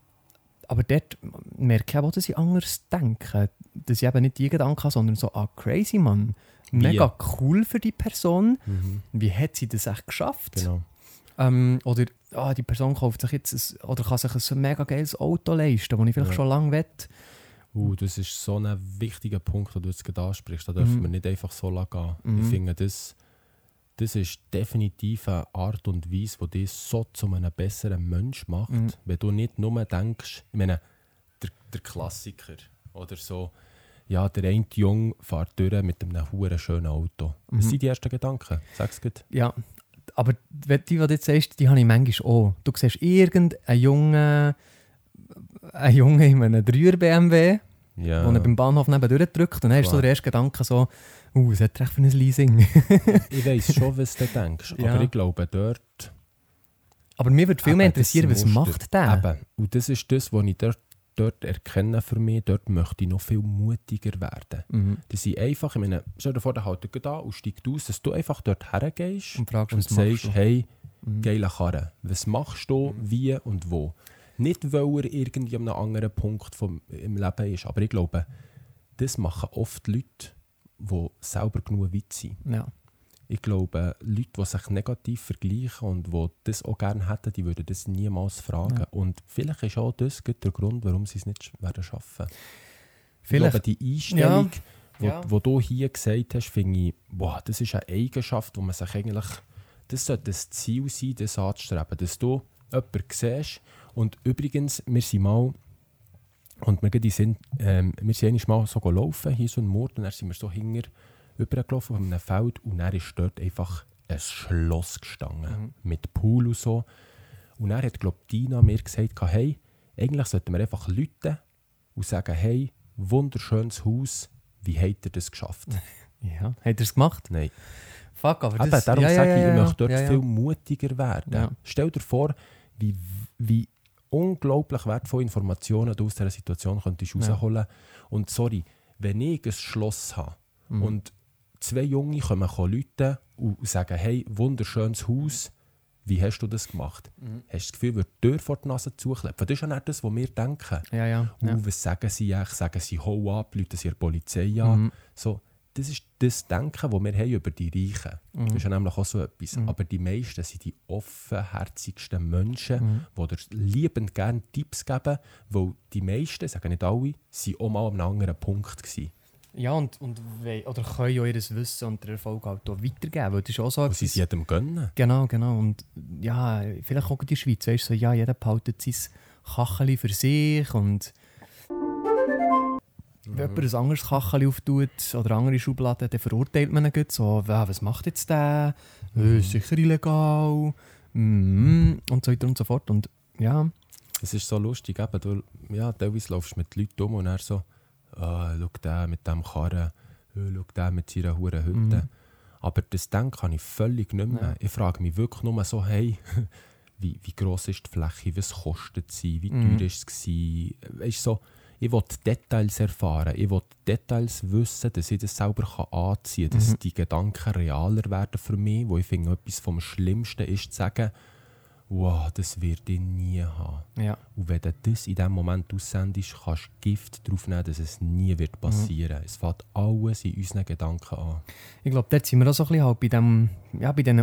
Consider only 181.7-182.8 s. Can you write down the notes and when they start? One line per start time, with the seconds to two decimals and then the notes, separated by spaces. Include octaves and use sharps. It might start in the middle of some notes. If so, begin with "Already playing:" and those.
Already playing: D4 F4
181.81 D4
182.04 G4 A4
182.16 C5
182.27 C4 D5
182.38 F5
182.50 C4 C6